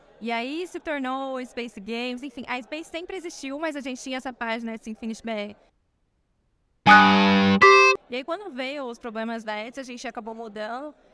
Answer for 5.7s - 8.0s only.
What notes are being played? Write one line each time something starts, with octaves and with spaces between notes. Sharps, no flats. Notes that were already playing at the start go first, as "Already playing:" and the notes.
G2 G#5 D#6 F#6
G4 C5 D6 B6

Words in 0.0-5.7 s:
E aí se tornou o Space Games, enfim, a Space sempre existiu, mas a gente tinha essa página X Infinity BR.